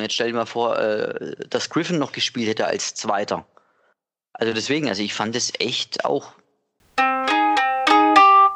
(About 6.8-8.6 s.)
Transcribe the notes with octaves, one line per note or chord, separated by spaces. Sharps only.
C4
D#4 G#4
C4
D#4 G#4
G4